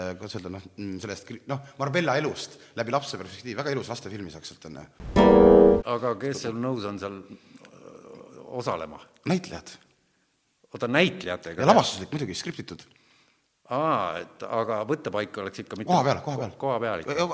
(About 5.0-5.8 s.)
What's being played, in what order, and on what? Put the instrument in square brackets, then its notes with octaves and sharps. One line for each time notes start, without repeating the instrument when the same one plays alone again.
[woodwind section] E2 [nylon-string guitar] G3 A#3 A#4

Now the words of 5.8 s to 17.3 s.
aga kes seal nõus on seal osalema? näitlejad oota, näitlejatega? ja lavastuslik muidugi, skriptitud. aa, et aga võttepaik oleks ikka mitte koha peal, koha peal. koha peal ikka.